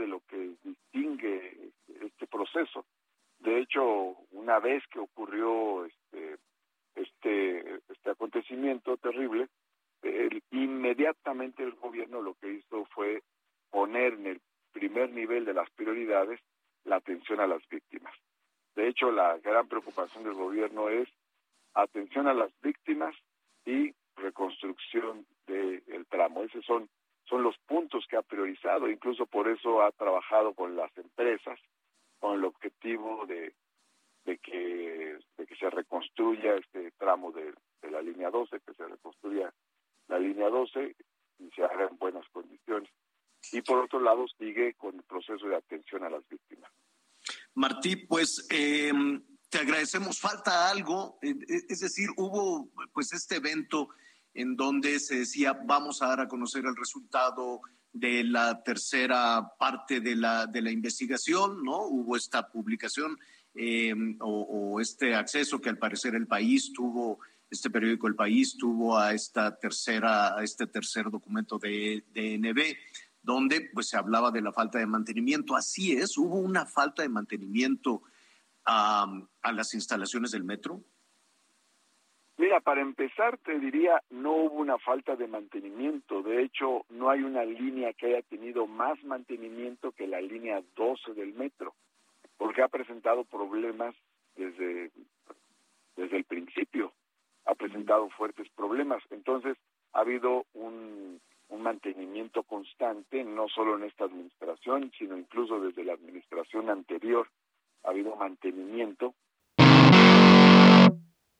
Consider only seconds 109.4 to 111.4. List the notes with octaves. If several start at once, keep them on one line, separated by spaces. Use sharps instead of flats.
C3 D#3
F#3 A#3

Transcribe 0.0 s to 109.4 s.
de lo que distingue este proceso. De hecho, una vez que ocurrió este este este acontecimiento terrible, inmediatamente el gobierno lo que hizo fue poner en el primer nivel de las prioridades la atención a las víctimas. De hecho, la gran preocupación del gobierno es atención a las víctimas y reconstrucción del tramo. Esos son, son los puntos que ha priorizado, incluso por eso ha trabajado con las empresas con el objetivo de, de, que, de que se reconstruya este tramo de, de la línea 12, que se reconstruya la línea 12 y se haga en buenas condiciones. Y por otro lado, sigue con el proceso de atención a las víctimas. Martí, pues eh, te agradecemos. Falta algo, eh, eh, es decir, hubo pues este evento en donde se decía vamos a dar a conocer el resultado de la tercera parte de la de la investigación, ¿no? Hubo esta publicación eh, o, este acceso que al parecer el país tuvo, este periódico El País tuvo a esta tercera, a este tercer documento de DNB, donde pues se hablaba de la falta de mantenimiento. Así es, hubo una falta de mantenimiento a, a las instalaciones del metro? Mira, para empezar te diría, no hubo una falta de mantenimiento. De hecho, no hay una línea que haya tenido más mantenimiento que la línea 12 del metro, porque ha presentado problemas desde, desde el principio. Ha presentado fuertes problemas. Entonces, ha habido un, un mantenimiento constante, no solo en esta administración, sino incluso desde la administración anterior ha habido mantenimiento